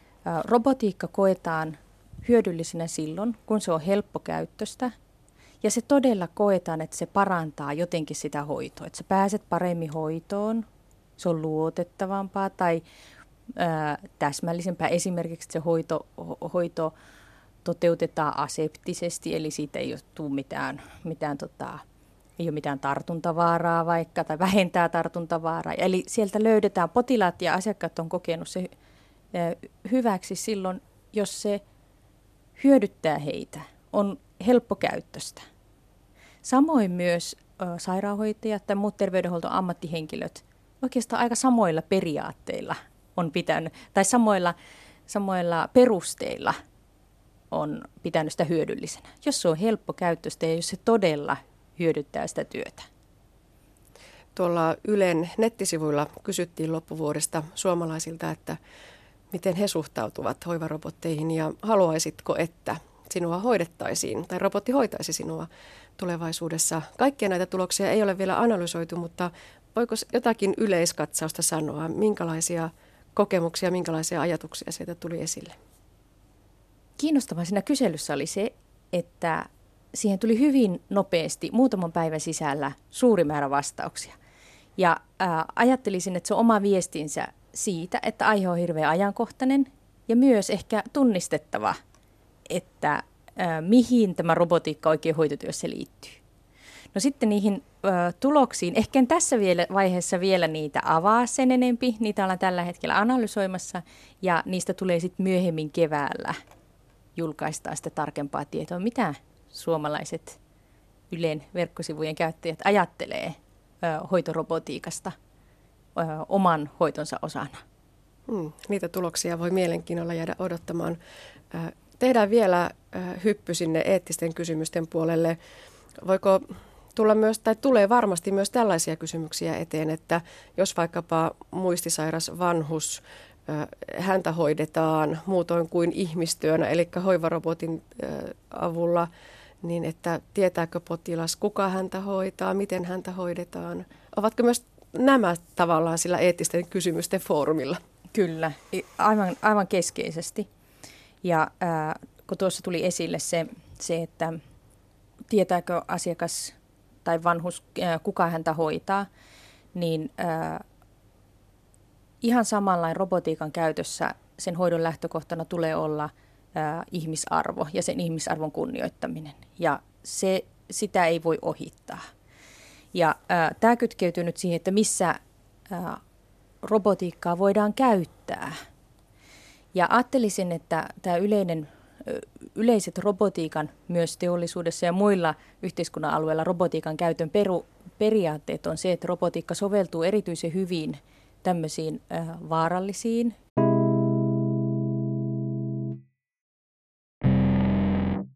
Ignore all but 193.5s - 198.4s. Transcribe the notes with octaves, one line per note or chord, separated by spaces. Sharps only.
C3 G#3 E4
F1 C3 G3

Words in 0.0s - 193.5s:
robotiikka koetaan hyödyllisenä silloin, kun se on helppokäyttöistä ja se todella koetaan, että se parantaa jotenkin sitä hoitoa, että sä pääset paremmin hoitoon, se on luotettavampaa tai ää, täsmällisempää. Esimerkiksi se hoito, ho, hoito toteutetaan aseptisesti, eli siitä ei tule mitään, mitään tota, ei ole mitään tartuntavaaraa vaikka, tai vähentää tartuntavaaraa. Eli sieltä löydetään, potilaat ja asiakkaat on kokenut se hyväksi silloin, jos se hyödyttää heitä, on helppokäyttöistä. Samoin myös sairaanhoitajat tai muut terveydenhuoltoammattihenkilöt oikeastaan aika samoilla periaatteilla on pitänyt, tai samoilla, samoilla perusteilla on pitänyt sitä hyödyllisenä. Jos se on helppo käyttöistä ja jos se todella hyödyttää sitä työtä. Tuolla Ylen nettisivuilla kysyttiin loppuvuodesta suomalaisilta, että miten he suhtautuvat hoivarobotteihin ja haluaisitko, että sinua hoidettaisiin tai robotti hoitaisi sinua tulevaisuudessa. Kaikkia näitä tuloksia ei ole vielä analysoitu, mutta voiko jotakin yleiskatsausta sanoa, minkälaisia kokemuksia, minkälaisia ajatuksia sieltä tuli esille? Kiinnostavaa siinä kyselyssä oli se, että siihen tuli hyvin nopeasti, muutaman päivän sisällä, suuri määrä vastauksia. Ja ää, ajattelisin, että se on oma viestinsä siitä, että aihe on hirveän ajankohtainen ja myös ehkä tunnistettava, että mihin tämä robotiikka oikein hoitotyössä liittyy. No sitten niihin ö, tuloksiin, ehkä en tässä vielä, vaiheessa vielä niitä avaa sen enempi, niitä ollaan tällä hetkellä analysoimassa ja niistä tulee sitten myöhemmin keväällä julkaistaan sitä tarkempaa tietoa, mitä suomalaiset Ylen verkkosivujen käyttäjät ajattelee ö, hoitorobotiikasta ö, oman hoitonsa osana. Hmm, niitä tuloksia voi mielenkiinnolla jäädä odottamaan. Tehdään vielä hyppy sinne eettisten kysymysten puolelle. Voiko tulla myös, tai tulee varmasti myös tällaisia kysymyksiä eteen, että jos vaikkapa muistisairas vanhus, häntä hoidetaan muutoin kuin ihmistyönä, eli hoivarobotin avulla, niin että tietääkö potilas, kuka häntä hoitaa, miten häntä hoidetaan. Ovatko myös nämä tavallaan sillä eettisten kysymysten foorumilla? Kyllä, aivan, aivan keskeisesti. Ja äh, kun tuossa tuli esille se, se, että tietääkö asiakas tai vanhus, äh, kuka häntä hoitaa, niin äh, ihan samanlain robotiikan käytössä sen hoidon lähtökohtana tulee olla äh, ihmisarvo ja sen ihmisarvon kunnioittaminen. Ja se, sitä ei voi ohittaa. Ja tämä kytkeytyy nyt siihen, että missä äh, robotiikkaa voidaan käyttää. Ja ajattelisin, että tämä yleinen, yleiset robotiikan myös teollisuudessa ja muilla yhteiskunnan alueilla robotiikan käytön peru, periaatteet on se, että robotiikka soveltuu erityisen hyvin tämmöisiin vaarallisiin,